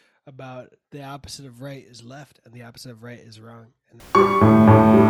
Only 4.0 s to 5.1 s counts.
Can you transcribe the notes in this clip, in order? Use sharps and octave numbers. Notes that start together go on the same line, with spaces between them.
G3 C#6
A2
A2
G3